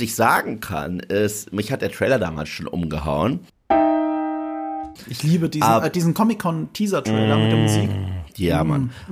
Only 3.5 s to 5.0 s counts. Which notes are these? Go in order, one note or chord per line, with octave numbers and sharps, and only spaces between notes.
D#4 E5 G5